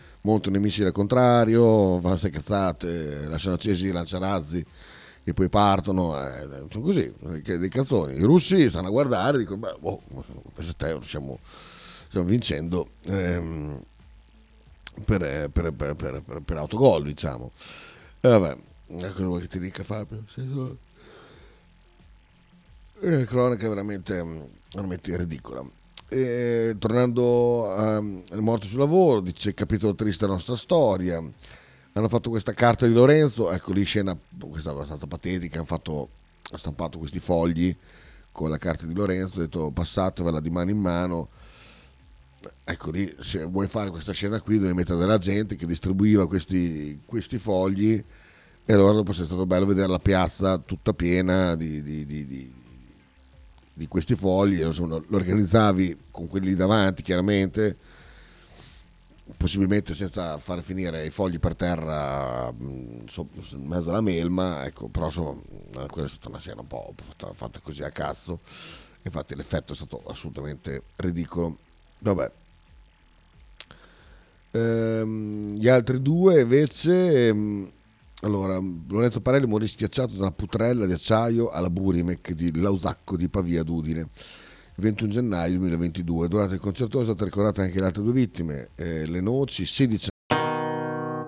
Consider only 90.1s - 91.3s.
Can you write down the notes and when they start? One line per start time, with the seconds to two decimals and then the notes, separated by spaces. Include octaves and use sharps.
90.31 B2 D#3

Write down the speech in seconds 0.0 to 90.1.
Montano i missili al contrario, fanno queste cazzate, lasciano accesi i lanciarazzi e poi partono, eh, sono così, dei cazzoni. I russi stanno a guardare dicono, beh, oh, stiamo, stiamo vincendo ehm, per, per, per, per, autogol, diciamo. E vabbè, cosa vuoi che ti dica Fabio? Eh, cronaca veramente, veramente ridicola. E, tornando alle morti sul lavoro, dice capitolo triste della nostra storia hanno fatto questa carta di Lorenzo, ecco lì scena, questa è abbastanza patetica, hanno, fatto, hanno stampato questi fogli con la carta di Lorenzo, ho detto passatevela di mano in mano, ecco lì se vuoi fare questa scena qui devi mettere della gente che distribuiva questi, questi fogli e allora dopo è stato bello vedere la piazza tutta piena di, di, di, di questi fogli, insomma, lo organizzavi con quelli davanti chiaramente possibilmente senza far finire i fogli per terra in mezzo alla melma, ecco, però insomma, quella è stata una scena un po' fatta così a cazzo, infatti l'effetto è stato assolutamente ridicolo. Vabbè. Ehm, gli altri due invece, ehm, allora, Lorenzo Parelli morì schiacciato da una putrella di acciaio alla Burimec di Lausacco di Pavia d'Udine 21 gennaio 2022. Durante il concerto sono state ricordate anche le altre due vittime, eh, le Noci, 16